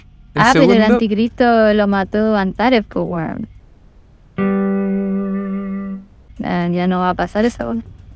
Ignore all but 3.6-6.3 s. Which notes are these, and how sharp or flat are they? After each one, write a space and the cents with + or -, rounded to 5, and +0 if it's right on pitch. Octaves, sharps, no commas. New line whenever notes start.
G3 +0 B3 +0